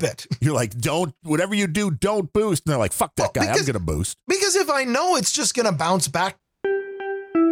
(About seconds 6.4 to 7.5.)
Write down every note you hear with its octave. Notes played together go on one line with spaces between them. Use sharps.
G4
G4
E4